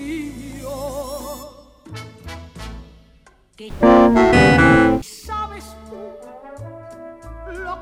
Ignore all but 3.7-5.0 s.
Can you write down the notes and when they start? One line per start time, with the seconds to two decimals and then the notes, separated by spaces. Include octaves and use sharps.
3.83 A#3 C4 F4 D5
4.16 A2 F#4 E5
4.33 E1 D#2 C#3 G3 B3
4.58 A2 E3 C4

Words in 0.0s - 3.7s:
niño? ¿Qué